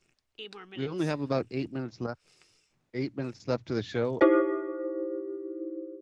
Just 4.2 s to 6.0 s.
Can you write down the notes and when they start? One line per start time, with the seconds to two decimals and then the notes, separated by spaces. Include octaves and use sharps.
4.21 D#4 E4 G4 C5